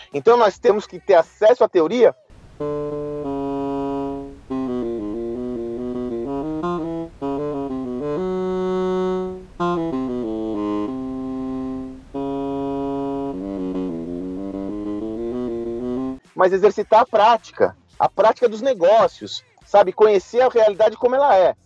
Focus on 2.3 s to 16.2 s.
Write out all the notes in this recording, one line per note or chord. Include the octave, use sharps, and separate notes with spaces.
D3
D3
C#3
C3
B2
A#2
G#2
A#2
B2
A#2
B2
B2
A#2
C#3
D#3
F3
D#3
E3
C#3
D3
C#3
C3
B2
D3
F#3
F3
E3
C3
B2
A2
G#2
C3
C#3
F#2
G2
F#2
F#2
E2
F2
F#2
G2
G2
G#2
G#2
A2
A#2
B2
A#2
A#2
B2
C3